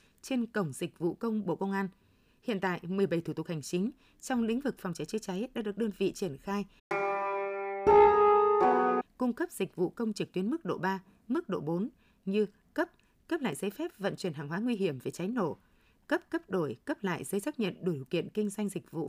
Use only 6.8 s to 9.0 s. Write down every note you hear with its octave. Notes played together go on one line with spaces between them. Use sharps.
G3
G#4 A4 A#5
F#3 B3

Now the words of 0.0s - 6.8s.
trên cổng dịch vụ công Bộ Công an. Hiện tại, 17 thủ tục hành chính trong lĩnh vực phòng cháy chữa cháy đã được đơn vị triển khai